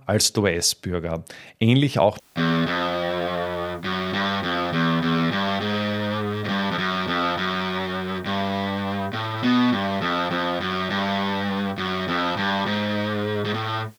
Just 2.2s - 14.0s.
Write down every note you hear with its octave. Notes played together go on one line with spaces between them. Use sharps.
E2
F2
F#2
G2
F2
E2
E2
G2
G#2
G#2
G2
F2
F#2
F2
F#2
G2
A2
B2
G2
F2
F2
F#2
G2
F#2
F2
G2
G#2
G#2
A2